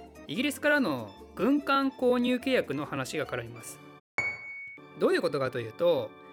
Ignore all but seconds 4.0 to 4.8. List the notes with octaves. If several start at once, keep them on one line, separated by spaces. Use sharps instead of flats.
C#7